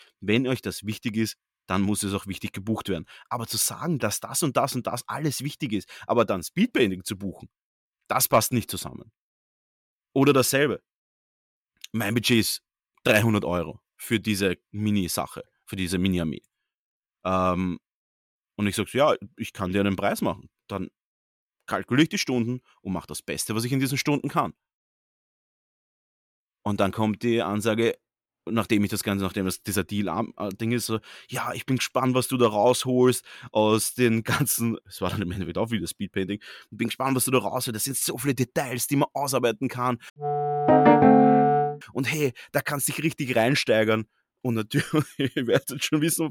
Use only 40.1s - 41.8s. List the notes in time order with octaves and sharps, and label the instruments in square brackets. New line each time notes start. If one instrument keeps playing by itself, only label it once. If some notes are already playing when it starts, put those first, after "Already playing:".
[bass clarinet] D3
[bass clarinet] D3 [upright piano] C4 D#4
[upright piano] A#3 D4
A3 C4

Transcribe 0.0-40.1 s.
Wenn euch das wichtig ist, dann muss es auch wichtig gebucht werden. Aber zu sagen, dass das und das und das alles wichtig ist, aber dann Speedbanding zu buchen, das passt nicht zusammen. Oder dasselbe. Mein Budget ist 300 Euro für diese Mini-Sache, für diese Mini-Armee. Ähm, und ich sage so, ja, ich kann dir einen Preis machen. Dann kalkuliere ich die Stunden und mache das Beste, was ich in diesen Stunden kann. Und dann kommt die Ansage, nachdem ich das Ganze, nachdem das dieser Deal-Ding ist, so, ja, ich bin gespannt, was du da rausholst aus den ganzen, es war dann im Endeffekt auch wieder Speedpainting, ich bin gespannt, was du da rausholst, das sind so viele Details, die man ausarbeiten kann